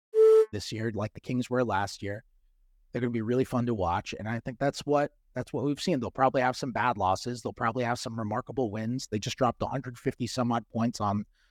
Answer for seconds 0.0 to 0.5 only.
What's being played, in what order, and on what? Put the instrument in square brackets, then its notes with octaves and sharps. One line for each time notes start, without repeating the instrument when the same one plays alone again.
[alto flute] A4